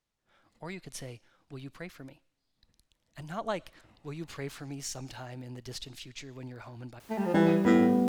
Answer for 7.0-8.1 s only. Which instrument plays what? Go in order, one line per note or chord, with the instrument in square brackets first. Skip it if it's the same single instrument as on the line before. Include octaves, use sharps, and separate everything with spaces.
[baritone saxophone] A3
G3
F3
[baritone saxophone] E3 [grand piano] G3
[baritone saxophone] A2 [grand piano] B3